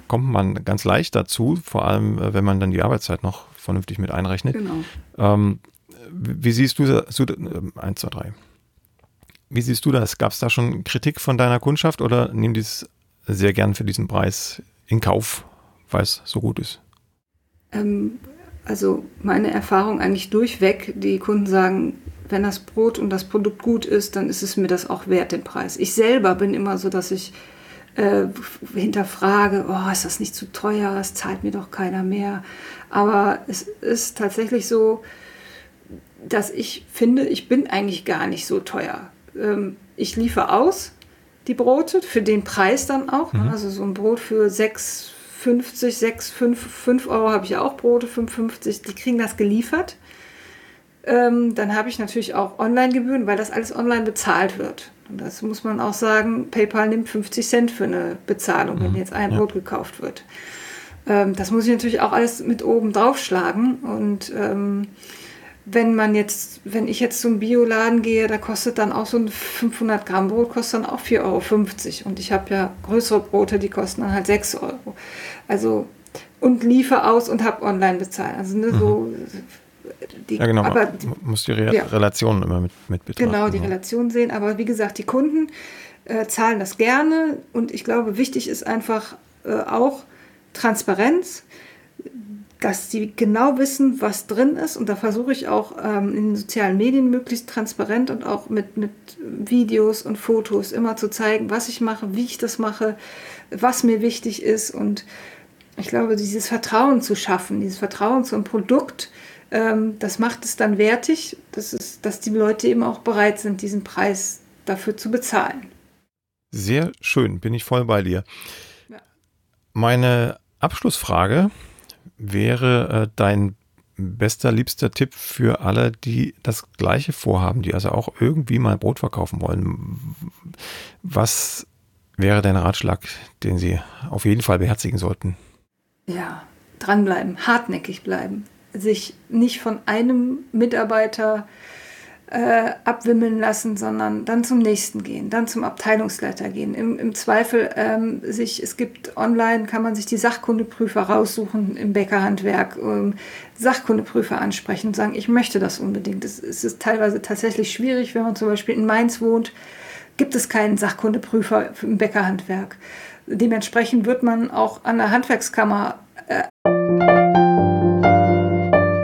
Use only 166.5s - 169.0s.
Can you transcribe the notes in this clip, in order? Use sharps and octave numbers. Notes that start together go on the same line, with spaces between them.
F3 D5
F3
F5
D5
F3 F5
F3 G5
G2
F3
G2 F5
F3
F3
G2 D5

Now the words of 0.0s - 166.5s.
kommt man ganz leicht dazu, vor allem äh, wenn man dann die Arbeitszeit noch vernünftig mit einrechnet. Genau. Ähm, wie siehst du das? Äh, eins, zwei, drei. Wie siehst du das? Gab es da schon Kritik von deiner Kundschaft oder nehmen die es sehr gern für diesen Preis in Kauf, weil es so gut ist? Ähm, also meine Erfahrung eigentlich durchweg, die Kunden sagen, wenn das Brot und das Produkt gut ist, dann ist es mir das auch wert, den Preis. Ich selber bin immer so, dass ich äh, hinterfrage, oh, ist das nicht zu teuer, es zahlt mir doch keiner mehr. Aber es ist tatsächlich so, dass ich finde, ich bin eigentlich gar nicht so teuer. Ähm, ich liefere aus die Brote für den Preis dann auch. Mhm. Also so ein Brot für 6,50, 6, 5, 5 Euro habe ich auch Brote, 5,50, die kriegen das geliefert. Ähm, dann habe ich natürlich auch Online-Gebühren, weil das alles online bezahlt wird. Und das muss man auch sagen, PayPal nimmt 50 Cent für eine Bezahlung, mhm. wenn jetzt ein ja. Brot gekauft wird. Ähm, das muss ich natürlich auch alles mit oben draufschlagen. Und ähm, wenn man jetzt, wenn ich jetzt zum Bioladen gehe, da kostet dann auch so ein 500 Gramm Brot, kostet dann auch 4,50 Euro. Und ich habe ja größere Brote, die kosten dann halt 6 Euro. Also, und liefer aus und habe online bezahlt. Also ne, mhm. so die, ja, genau. Aber, muss die Re ja. Relation immer mit, mit betrachten. Genau, die ja. Relation sehen. Aber wie gesagt, die Kunden äh, zahlen das gerne. Und ich glaube, wichtig ist einfach äh, auch Transparenz, dass sie genau wissen, was drin ist. Und da versuche ich auch ähm, in den sozialen Medien möglichst transparent und auch mit, mit Videos und Fotos immer zu zeigen, was ich mache, wie ich das mache, was mir wichtig ist. Und ich glaube, dieses Vertrauen zu schaffen, dieses Vertrauen zum Produkt, ähm, das macht es dann wertig, das ist, dass die Leute eben auch bereit sind, diesen Preis dafür zu bezahlen. Sehr schön, bin ich voll bei dir. Ja. Meine Abschlussfrage wäre äh, dein bester, liebster Tipp für alle, die das Gleiche vorhaben, die also auch irgendwie mal Brot verkaufen wollen. Was wäre dein Ratschlag, den sie auf jeden Fall beherzigen sollten? Ja, dranbleiben, hartnäckig bleiben sich nicht von einem Mitarbeiter äh, abwimmeln lassen, sondern dann zum nächsten gehen, dann zum Abteilungsleiter gehen. Im, im Zweifel ähm, sich, es gibt online, kann man sich die Sachkundeprüfer raussuchen im Bäckerhandwerk, ähm, Sachkundeprüfer ansprechen und sagen, ich möchte das unbedingt. Es, es ist teilweise tatsächlich schwierig, wenn man zum Beispiel in Mainz wohnt, gibt es keinen Sachkundeprüfer im Bäckerhandwerk. Dementsprechend wird man auch an der Handwerkskammer äh,